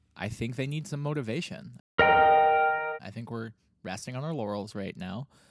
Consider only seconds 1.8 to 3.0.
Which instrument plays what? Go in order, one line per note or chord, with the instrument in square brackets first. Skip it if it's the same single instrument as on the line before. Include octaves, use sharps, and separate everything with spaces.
[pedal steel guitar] A#4 D#5 G5 A#5